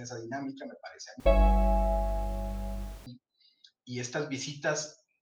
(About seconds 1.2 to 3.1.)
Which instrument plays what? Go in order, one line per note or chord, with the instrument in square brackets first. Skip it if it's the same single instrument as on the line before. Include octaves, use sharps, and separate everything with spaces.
[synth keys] G1 C#5 E5 G#5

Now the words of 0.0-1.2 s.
esa dinámica, me parece a